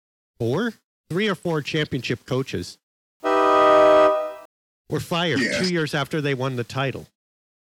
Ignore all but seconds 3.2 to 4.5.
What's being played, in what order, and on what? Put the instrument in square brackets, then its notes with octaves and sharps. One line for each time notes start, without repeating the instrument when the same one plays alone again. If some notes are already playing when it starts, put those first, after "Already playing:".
[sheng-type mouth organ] D#4 G4 B4 D#5 E5